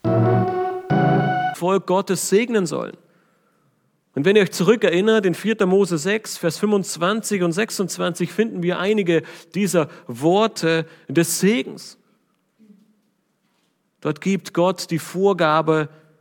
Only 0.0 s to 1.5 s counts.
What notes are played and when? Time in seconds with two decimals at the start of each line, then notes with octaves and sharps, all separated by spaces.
0.05 A#2 F#3 E4
0.26 F#4
0.48 F#4
0.90 C#3 E3 G3 F#5
1.20 F#5